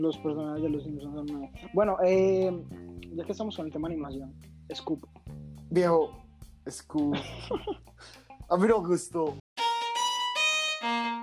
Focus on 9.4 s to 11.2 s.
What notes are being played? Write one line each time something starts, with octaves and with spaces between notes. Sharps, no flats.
A#4
B5
D#5
A#3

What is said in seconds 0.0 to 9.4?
los personajes de los Simpsons son memes. Bueno, eh, ya que estamos con el tema animación, Scoop. Viejo, Scoob. A mí no me gustó.